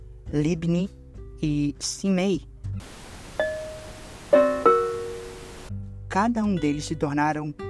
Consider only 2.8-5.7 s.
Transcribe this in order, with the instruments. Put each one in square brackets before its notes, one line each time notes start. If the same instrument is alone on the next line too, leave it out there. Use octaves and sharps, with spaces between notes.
[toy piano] D#5
[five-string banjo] C4 F#4 D5
[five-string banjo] F#4 [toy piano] A#4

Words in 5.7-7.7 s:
Cada um deles se tornaram